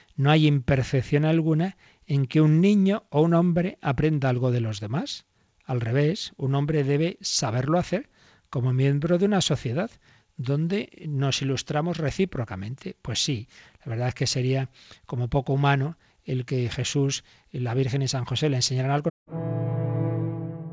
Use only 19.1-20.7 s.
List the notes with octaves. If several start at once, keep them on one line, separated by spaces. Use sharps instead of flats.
A#2 D3 E3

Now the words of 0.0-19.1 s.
No hay imperfección alguna en que un niño o un hombre aprenda algo de los demás. Al revés, un hombre debe saberlo hacer como miembro de una sociedad donde nos ilustramos recíprocamente. Pues sí, la verdad es que sería como poco humano el que Jesús, la Virgen y San José le enseñaran algo.